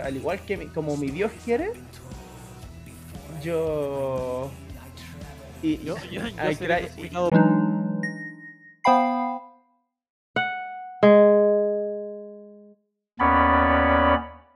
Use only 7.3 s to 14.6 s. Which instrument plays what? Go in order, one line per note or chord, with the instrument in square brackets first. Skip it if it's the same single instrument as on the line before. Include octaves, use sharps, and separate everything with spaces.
[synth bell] E3 F#3 G#3 D4 D#4
A#6
B3 C5 F5 G5 B5 C7
[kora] F#5
G#3
[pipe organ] D#2 B3 C#4 C#5 D5 B5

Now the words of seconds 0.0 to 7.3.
al igual que mi- como mi dios quiere yo y Yo, yo, yo I seré cry- crucificado